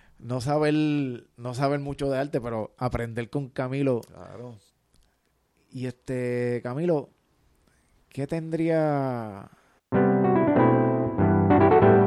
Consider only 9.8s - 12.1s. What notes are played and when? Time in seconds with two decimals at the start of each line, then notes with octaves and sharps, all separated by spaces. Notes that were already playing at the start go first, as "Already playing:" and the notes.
9.92 C3 G3 B3
10.24 F#4
10.36 E4
10.47 D4
10.55 B2 A3 C4 E4
11.18 G2 E3 B3
11.50 D4 F#4
11.60 E4 G4
11.71 F#4 A4
11.82 A2 G3 B3 E5 G5